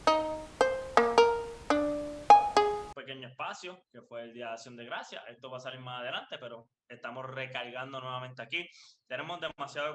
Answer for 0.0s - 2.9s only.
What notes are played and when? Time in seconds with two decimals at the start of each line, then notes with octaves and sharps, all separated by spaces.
0.07 D#4
0.61 C5
0.97 A#3
1.18 A#4
1.70 D4
2.30 G#5
2.57 G#4